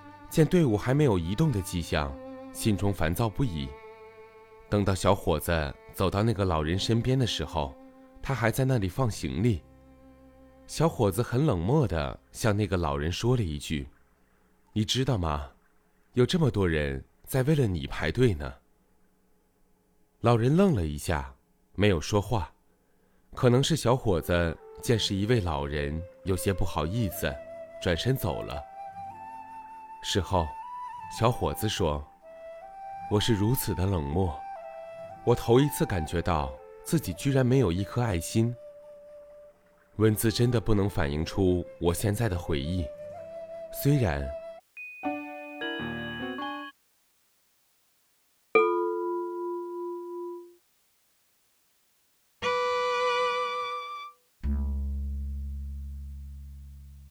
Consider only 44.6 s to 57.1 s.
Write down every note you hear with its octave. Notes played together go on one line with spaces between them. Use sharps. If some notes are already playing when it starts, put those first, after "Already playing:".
D#7
D4 F#5
E4 A#4 G#6 F#7
D#2 A#2
B3 C4 F#4
D4 G#5 C#6 G7
F4 A4 B5
B4 D6
C#2 A3